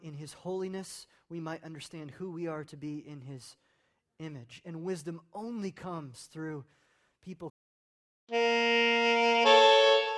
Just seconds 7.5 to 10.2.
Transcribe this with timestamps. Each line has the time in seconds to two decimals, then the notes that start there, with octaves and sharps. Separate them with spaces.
8.31 A#3
9.45 A4 C#5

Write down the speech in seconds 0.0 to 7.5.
in His holiness, we might understand who we are to be in His image. And wisdom only comes through people